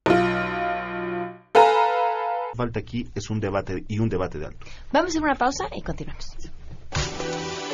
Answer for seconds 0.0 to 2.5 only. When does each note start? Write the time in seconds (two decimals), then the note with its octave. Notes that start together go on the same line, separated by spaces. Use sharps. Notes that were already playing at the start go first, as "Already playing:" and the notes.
0.06 B1 F4
1.55 A4 B4 F5 G#5 A#5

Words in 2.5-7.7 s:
falta aquí es un debate y un debate de alto. Vamos a hacer una pausa y continuamos.